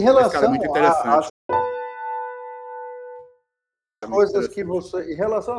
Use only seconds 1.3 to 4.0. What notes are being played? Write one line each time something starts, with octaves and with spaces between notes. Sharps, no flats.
B4 A5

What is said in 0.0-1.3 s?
relação às